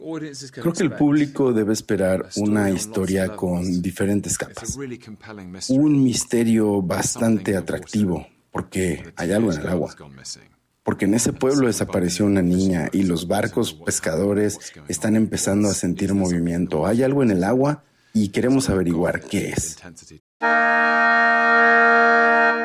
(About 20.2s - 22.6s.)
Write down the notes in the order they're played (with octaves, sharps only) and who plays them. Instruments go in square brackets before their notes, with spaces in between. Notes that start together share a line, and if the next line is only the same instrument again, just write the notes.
[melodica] A#3 D#4 A#4 G#5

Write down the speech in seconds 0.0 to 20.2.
Creo que el público debe esperar una historia con diferentes capas. Un misterio bastante atractivo, porque hay algo en el agua. porque en ese pueblo desapareció una niña y los barcos pescadores están empezando a sentir movimiento. Hay algo en el agua y queremos averiguar qué es.